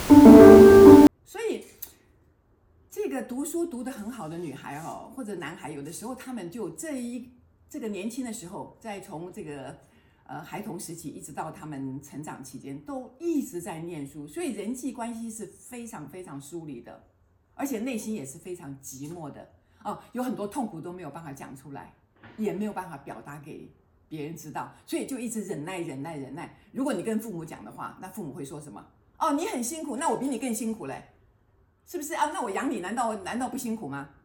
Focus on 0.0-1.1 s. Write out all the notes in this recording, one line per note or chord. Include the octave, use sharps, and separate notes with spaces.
D4
A3
G4
G4
G4
D4